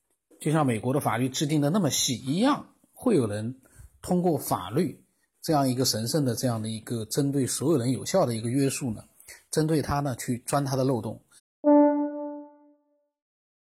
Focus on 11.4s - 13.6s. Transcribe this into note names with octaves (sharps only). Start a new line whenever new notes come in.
D4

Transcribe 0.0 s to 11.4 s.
就像美国的法律制定的那么细一样，会有人通过法律。这样一个神圣的这样的一个针对所有人有效的一个约束呢，针对他呢去钻他的漏洞，